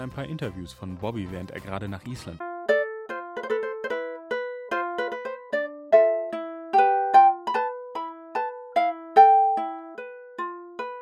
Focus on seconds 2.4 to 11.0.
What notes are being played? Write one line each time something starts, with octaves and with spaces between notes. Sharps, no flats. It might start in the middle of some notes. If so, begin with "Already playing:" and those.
Already playing: F4
A4 D5
F4 C5
B4
C5
A4 B4
C5
C5
E4 B4
B4
F4 C5
B4
B4
C5
D4 D5
F4 A4 E5
E4
G4
B4
F4 G5
B5
B4 A5
E4 B5
B4 A5
E4 F5
A4 G5
E4
B4
F4
B4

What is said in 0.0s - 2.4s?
ein paar Interviews von Bobby, während er gerade nach Island